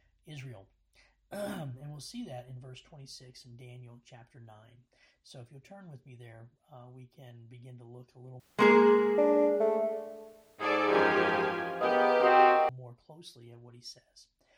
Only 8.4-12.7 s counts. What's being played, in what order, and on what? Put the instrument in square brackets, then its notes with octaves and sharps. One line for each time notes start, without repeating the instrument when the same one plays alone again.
[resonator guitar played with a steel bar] G#3 A#3 G#4
[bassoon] D4
A3
[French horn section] G#2 [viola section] G#4 A4 D5
[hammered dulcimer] F#2 E3 C5 [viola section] F3 G4 G#5
[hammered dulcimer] F5
[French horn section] B3 [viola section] G4 [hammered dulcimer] G#4 A#4 D#5
[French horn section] C4 F#4 [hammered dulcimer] D#5 G5